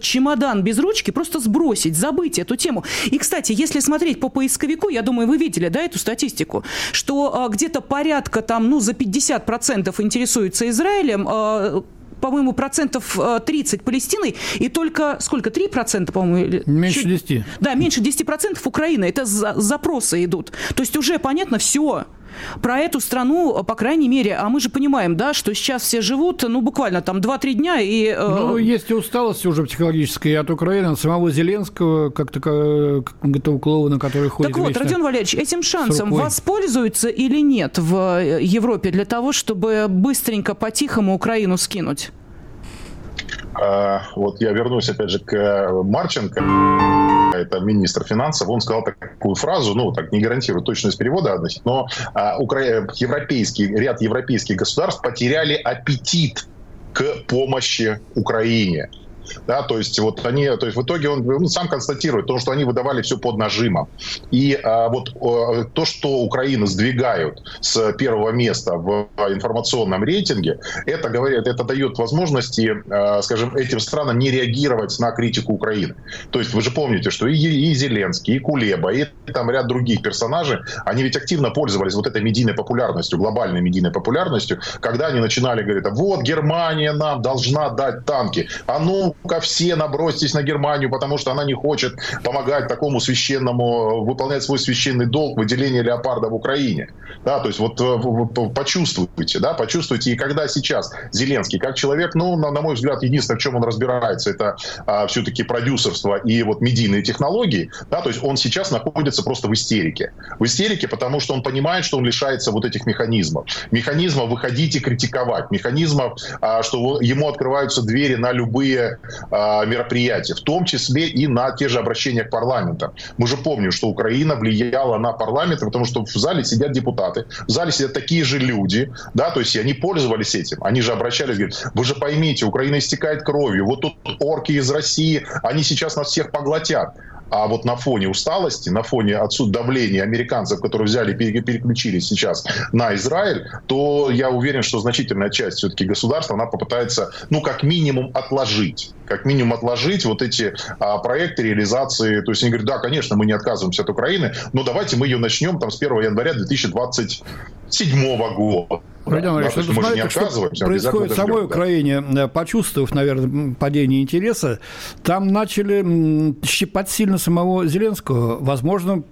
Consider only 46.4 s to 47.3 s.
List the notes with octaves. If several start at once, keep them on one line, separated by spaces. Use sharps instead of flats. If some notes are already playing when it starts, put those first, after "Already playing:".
Already playing: G2 D3 D6
C6
G2 A5
A#5